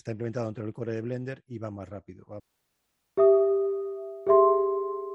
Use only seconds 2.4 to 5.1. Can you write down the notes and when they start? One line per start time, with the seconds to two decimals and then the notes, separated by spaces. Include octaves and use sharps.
3.17 G4 E5 D#6
4.27 G4 G#4 E5 C6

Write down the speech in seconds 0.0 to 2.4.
está implementado dentro del core de Blender y va más rápido, va